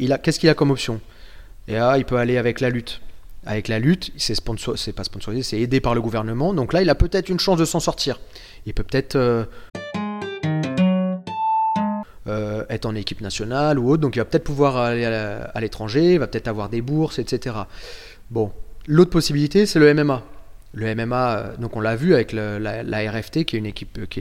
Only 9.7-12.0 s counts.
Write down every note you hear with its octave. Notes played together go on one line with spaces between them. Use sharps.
D5
G#3
G4
D#3
C3
F#3
A5
G#3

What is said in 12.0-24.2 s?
euh, être en équipe nationale ou autre, donc il va peut-être pouvoir aller à l'étranger, il va peut-être avoir des bourses, etc. Bon, l'autre possibilité, c'est le MMA. Le MMA, euh, donc on l'a vu avec la, RFT, qui est une équipe qui